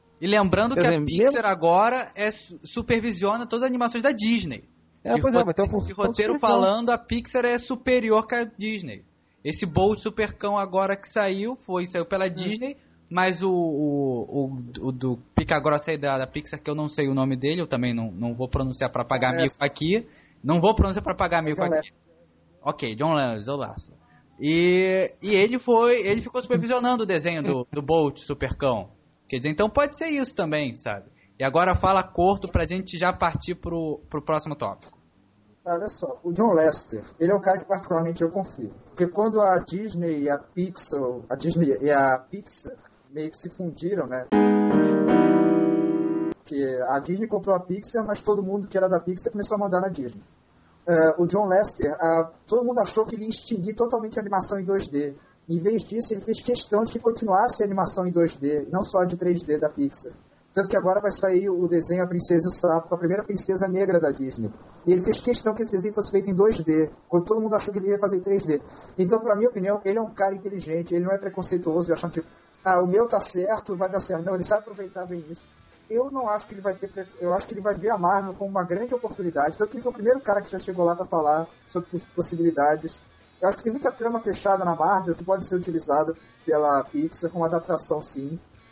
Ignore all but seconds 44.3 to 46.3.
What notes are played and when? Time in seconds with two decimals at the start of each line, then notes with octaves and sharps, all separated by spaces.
44.32 G#3 B3 D#4 G#4
44.70 D#3 G3 A#3 D#4
45.08 E3 G3 B3 D#4